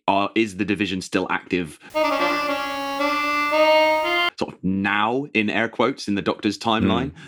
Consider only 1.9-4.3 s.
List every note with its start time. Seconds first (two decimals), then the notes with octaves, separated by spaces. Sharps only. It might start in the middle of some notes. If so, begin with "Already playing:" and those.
1.96 D#4
2.04 D4
2.11 C#4
2.19 F3 D4
2.48 C#4
3.00 D4
3.53 D#4
4.05 F4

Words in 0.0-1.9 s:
Are is the division still active?